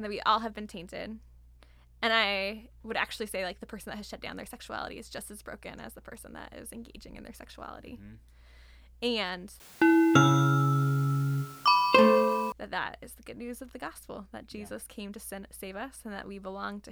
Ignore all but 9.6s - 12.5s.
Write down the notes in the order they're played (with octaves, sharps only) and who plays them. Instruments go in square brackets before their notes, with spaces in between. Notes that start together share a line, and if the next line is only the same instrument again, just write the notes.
[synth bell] E4
[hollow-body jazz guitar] C#3 [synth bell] E6 F6
[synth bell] B5 D6
[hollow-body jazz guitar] A3 C5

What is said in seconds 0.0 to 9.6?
And that we all have been tainted. And I would actually say like the person that has shut down their sexuality is just as broken as the person that is engaging in their sexuality. Mm-hmm. And